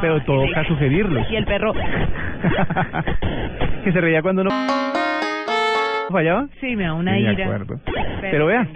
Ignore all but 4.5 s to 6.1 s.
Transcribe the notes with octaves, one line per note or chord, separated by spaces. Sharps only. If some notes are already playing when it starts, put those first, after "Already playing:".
Already playing: G#3 C4
C#4
D#4 F4
G#4
A#3 A4
C#4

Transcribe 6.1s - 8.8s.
fallaba? Sí, me da una Sí, de ira. acuerdo. Pero vea,